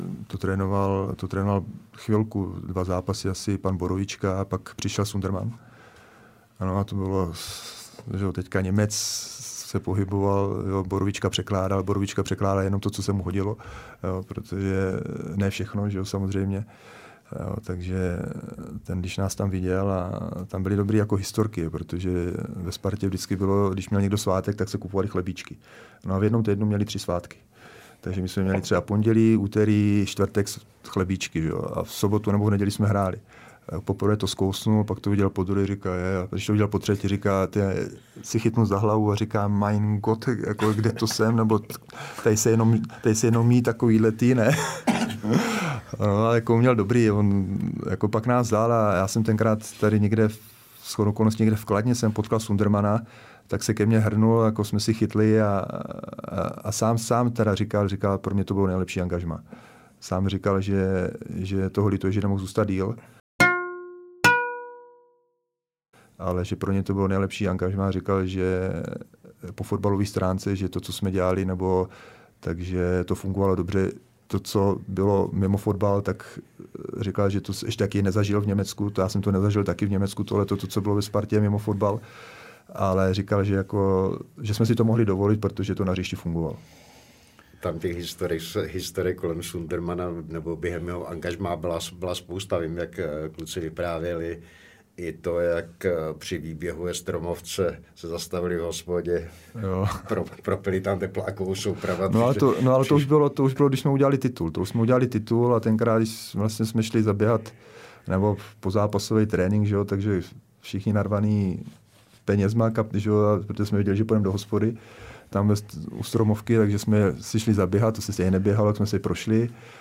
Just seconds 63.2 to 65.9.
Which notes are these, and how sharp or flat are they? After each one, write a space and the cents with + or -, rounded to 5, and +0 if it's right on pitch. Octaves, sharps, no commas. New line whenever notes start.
F4 +35
B4 -30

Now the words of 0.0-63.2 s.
to trénoval, to trénoval chvilku, dva zápasy asi pan Borovička a pak přišel Sunderman. Ano, a to bylo, že jo, teďka Němec se pohyboval, jo, Borovička překládal, Borovička překládal jenom to, co se mu hodilo, jo, protože ne všechno, že jo, samozřejmě. Jo, takže ten, když nás tam viděl, a tam byly dobré jako historky, protože ve Spartě vždycky bylo, když měl někdo svátek, tak se kupovali chlebíčky. No a v jednom týdnu měli tři svátky. Takže my jsme měli třeba pondělí, úterý, čtvrtek chlebíčky, jo? a v sobotu nebo v neděli jsme hráli. Poprvé to zkousnul, pak to viděl po druhé, říká, je, a když to viděl po třetí, říká, ty si chytnu za hlavu a říká, mein Gott, jako kde to jsem, nebo tady se jenom, tady se jenom mý takový letý, ne? no, jako měl dobrý, on jako pak nás dál a já jsem tenkrát tady někde, s okolností někde v Kladně jsem potkal Sundermana, tak se ke mně hrnul, jako jsme si chytli a, a, a sám, sám teda říkal, říkal, pro mě to bylo nejlepší angažma. Sám říkal, že, že toho lituje, že nemohl zůstat díl,